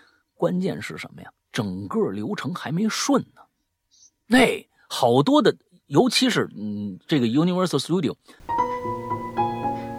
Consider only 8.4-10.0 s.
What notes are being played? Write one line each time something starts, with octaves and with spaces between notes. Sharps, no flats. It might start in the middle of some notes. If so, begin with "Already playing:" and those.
A#5
B3 B5
A#2
A#2 B5
A#2 G#5
C#4 G#5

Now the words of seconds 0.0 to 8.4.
关键是什么呀？整个流程还没顺呢。那好多的，尤其是嗯这个 Universal Studio，